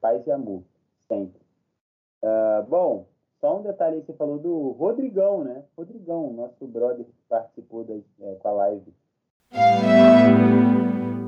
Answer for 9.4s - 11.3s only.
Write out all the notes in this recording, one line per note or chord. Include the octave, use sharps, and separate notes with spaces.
A2 G3 B3 F5
E5